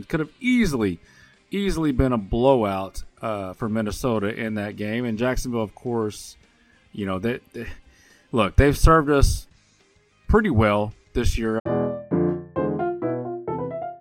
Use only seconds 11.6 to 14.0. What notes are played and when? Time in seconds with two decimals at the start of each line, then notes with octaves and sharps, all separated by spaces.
11.65 E2 B2 G#3 D5
12.11 F2 D3 F3
12.56 E2 D3 G#3 C5
12.79 F4
13.02 B2 B3 E4
13.25 F4
13.47 E2 C3 E3 A4
13.58 B4
13.71 E5
13.82 F5